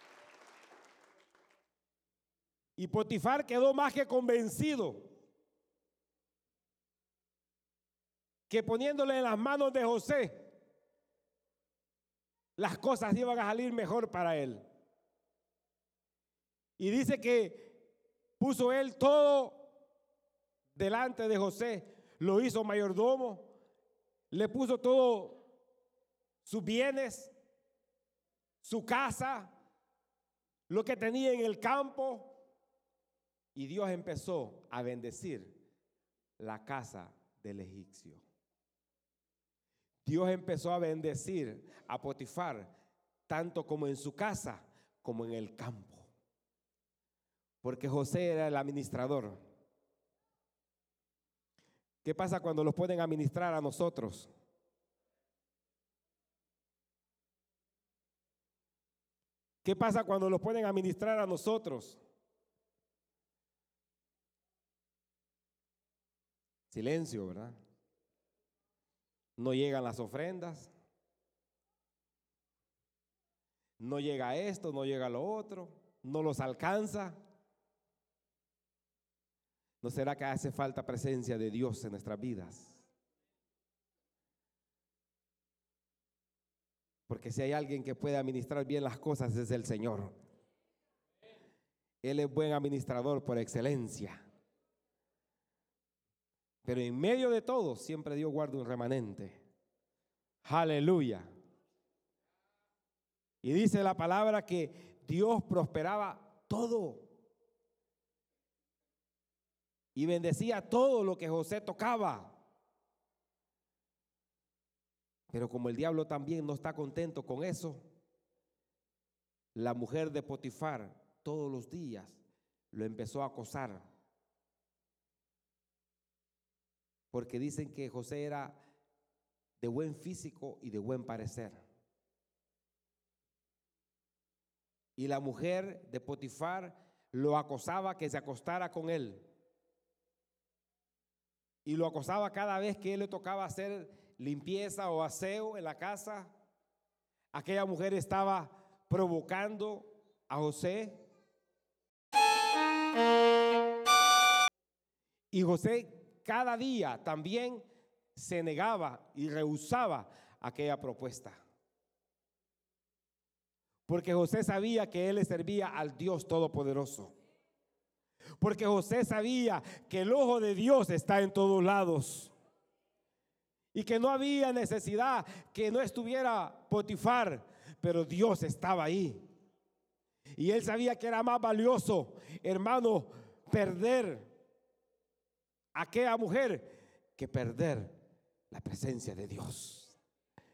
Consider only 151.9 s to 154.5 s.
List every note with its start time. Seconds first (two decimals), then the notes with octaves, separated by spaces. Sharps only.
152.14 A4 G#5
152.55 D#4
152.96 A#3
153.87 F#5 D6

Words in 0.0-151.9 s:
Y Potifar quedó más que convencido que poniéndole en las manos de José, las cosas iban a salir mejor para él. Y dice que puso él todo delante de José, lo hizo mayordomo, le puso todo sus bienes, su casa, lo que tenía en el campo, y Dios empezó a bendecir la casa del egipcio. Dios empezó a bendecir a Potifar, tanto como en su casa como en el campo. Porque José era el administrador. ¿Qué pasa cuando los pueden administrar a nosotros? ¿Qué pasa cuando los pueden administrar a nosotros? Silencio, ¿verdad? No llegan las ofrendas. No llega esto, no llega lo otro, no los alcanza. ¿No será que hace falta presencia de Dios en nuestras vidas? Porque si hay alguien que puede administrar bien las cosas es el Señor. Él es buen administrador por excelencia. Pero en medio de todo, siempre Dios guarda un remanente. Aleluya. Y dice la palabra que Dios prosperaba todo. Y bendecía todo lo que José tocaba. Pero como el diablo también no está contento con eso, la mujer de Potifar todos los días lo empezó a acosar porque dicen que José era de buen físico y de buen parecer. Y la mujer de Potifar lo acosaba que se acostara con él. Y lo acosaba cada vez que él le tocaba hacer limpieza o aseo en la casa. Aquella mujer estaba provocando a José.